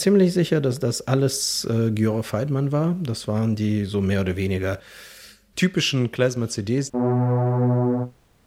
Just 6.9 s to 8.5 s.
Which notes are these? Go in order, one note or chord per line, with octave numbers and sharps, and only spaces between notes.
B2